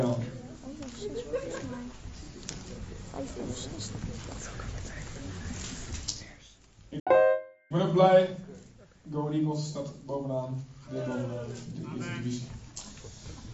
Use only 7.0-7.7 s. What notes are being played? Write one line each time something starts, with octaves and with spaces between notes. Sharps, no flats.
C5 D#5 F#5